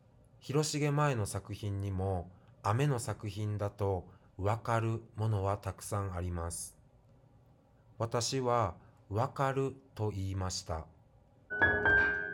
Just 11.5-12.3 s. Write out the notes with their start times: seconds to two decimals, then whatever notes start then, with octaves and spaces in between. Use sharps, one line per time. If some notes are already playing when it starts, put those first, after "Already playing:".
Already playing: F#6
11.62 G#6
11.85 G6